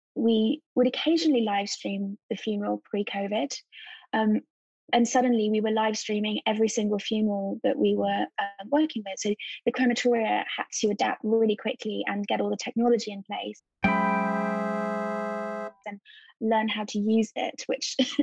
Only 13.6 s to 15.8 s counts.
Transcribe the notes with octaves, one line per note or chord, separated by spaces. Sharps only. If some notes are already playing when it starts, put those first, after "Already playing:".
F#3 G#3 C#4 G#4 C5 E5 G5 B5